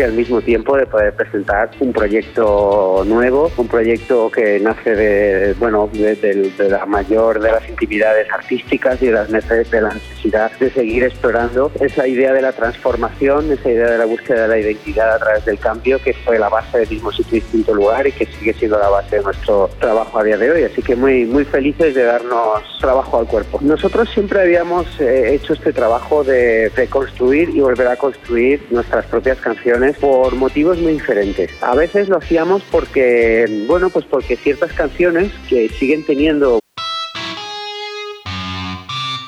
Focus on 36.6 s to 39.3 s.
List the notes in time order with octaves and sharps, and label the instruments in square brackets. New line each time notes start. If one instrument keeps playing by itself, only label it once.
[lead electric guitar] E5
F#3 E4
G#4
F#2
C3